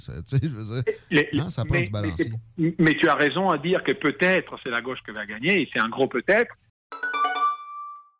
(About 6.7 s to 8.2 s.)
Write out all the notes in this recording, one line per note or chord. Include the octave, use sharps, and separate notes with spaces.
E6
F#6
D6
F#5
D6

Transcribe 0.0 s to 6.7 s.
Ça, je veux dire, hein, ça prend mais, du balancier. Mais, mais, tu as raison à dire que peut-être c'est la gauche qui va gagner, et c'est un gros peut-être,